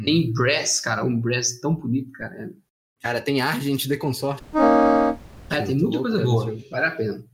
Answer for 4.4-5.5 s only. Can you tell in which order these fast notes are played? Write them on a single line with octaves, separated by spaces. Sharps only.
D#4 C#4 A#3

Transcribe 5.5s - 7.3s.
Cara, tem muita coisa boa. Vale a pena.